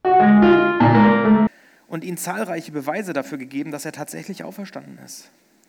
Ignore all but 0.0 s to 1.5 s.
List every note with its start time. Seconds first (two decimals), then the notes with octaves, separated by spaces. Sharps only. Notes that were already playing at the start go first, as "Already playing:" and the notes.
0.05 F#4
0.20 G#3
0.42 F4
0.80 A#2
0.94 A#3
1.25 A3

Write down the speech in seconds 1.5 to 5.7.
und ihnen zahlreiche Beweise dafür gegeben, dass er tatsächlich auferstanden ist.